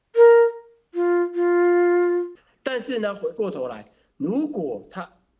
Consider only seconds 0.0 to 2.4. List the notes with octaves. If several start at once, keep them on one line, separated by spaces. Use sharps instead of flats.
A#4
F4
F4